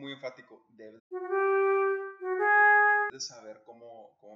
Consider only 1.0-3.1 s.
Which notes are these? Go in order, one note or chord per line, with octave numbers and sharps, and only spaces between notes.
F#4
F#4
G4
F#4
G#4